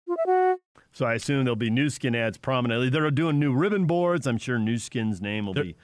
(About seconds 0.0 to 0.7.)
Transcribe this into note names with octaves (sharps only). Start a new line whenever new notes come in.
F4
E5
F#4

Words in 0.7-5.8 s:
So I assume there'll be Nu Skin ads prominently. They're doing new ribbon boards. I'm sure Nu Skin's name will they're, be.